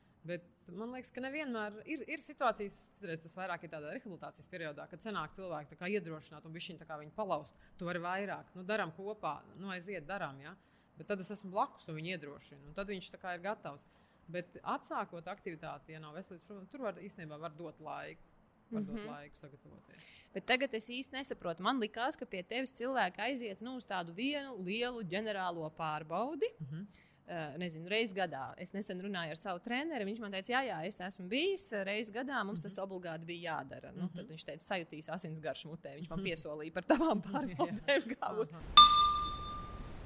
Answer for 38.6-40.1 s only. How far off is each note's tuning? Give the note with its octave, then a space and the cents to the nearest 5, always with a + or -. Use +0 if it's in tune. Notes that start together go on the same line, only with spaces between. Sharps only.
D6 +30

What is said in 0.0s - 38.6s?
Bet man liekas, ka nevienmēr ir, ir situācijas, citreiz tas vairāk ir tādā rehabilitācijas periodā, kad senāk cilvēki iedrošināt un viņi kā viņi palaust. Tu vari vairāk, nu, darām kopā, nu, aiziet, darām. Ja? Bet tad es esmu blakus un viņi iedrošina. Tad viņš ir gatavs. Bet atsākot aktivitāti, ja nav veselības problēma, tur var īstenībā var dot laiku. Var dot mm -hmm. laiku sagatavoties. Bet tagad es īsti nesaprotu. Man liekas, ka pie tevis cilvēki aiziet nu, uz tādu vienu lielu ģenerālo pārbaudi. Mm -hmm nezinu, reizes gadā. Es nesen runāju ar savu treneri. Viņš man teica, jā, jā, es esmu bijis reizes gadā, mums tas mhm. obligāti bija jādara. Nu, tad viņš teica, sajutīs asins garš mutē. Viņš man mhm. piesolīja par tavām pārbaudēm, kā būs.